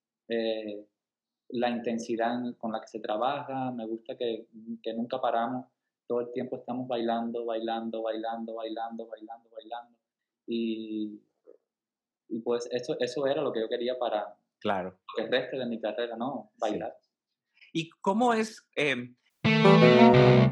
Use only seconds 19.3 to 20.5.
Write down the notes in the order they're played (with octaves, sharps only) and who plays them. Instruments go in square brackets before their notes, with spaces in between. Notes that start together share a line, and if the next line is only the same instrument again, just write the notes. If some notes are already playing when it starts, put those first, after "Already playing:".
[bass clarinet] D#3 [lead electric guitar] A3
[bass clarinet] E3 [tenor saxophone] G3
[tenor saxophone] B2
[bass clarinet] A#3
[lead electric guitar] C2 [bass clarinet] C#3
[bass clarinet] A3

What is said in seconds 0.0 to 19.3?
eh, la intensidad con la que se trabaja, me gusta que, que nunca paramos, todo el tiempo estamos bailando, bailando, bailando, bailando, bailando, bailando. Y, y pues eso, eso era lo que yo quería para claro. el resto de mi carrera, ¿no? Bailar. ¿Y cómo es, eh,